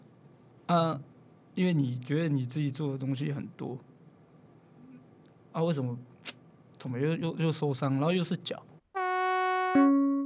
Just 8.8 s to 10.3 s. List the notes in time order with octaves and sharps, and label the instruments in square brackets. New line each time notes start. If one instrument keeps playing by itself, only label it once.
[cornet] F#4
[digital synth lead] C#4